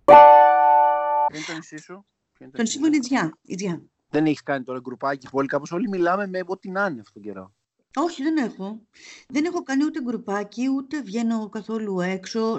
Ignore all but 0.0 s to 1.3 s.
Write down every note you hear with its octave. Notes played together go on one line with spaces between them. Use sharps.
D5 F#5 A5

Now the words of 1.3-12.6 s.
Ποιο είναι το νησί σου; Ποιο είναι Το νησί μου είναι η Τζιά. η Τζιά. Δεν έχεις κάνει τώρα γκρουπάκι που όλοι κάπως όλοι μιλάμε με ό,τι να είναι αυτόν τον καιρό. Όχι, δεν έχω. Δεν έχω κάνει ούτε γκρουπάκι, ούτε βγαίνω καθόλου έξω.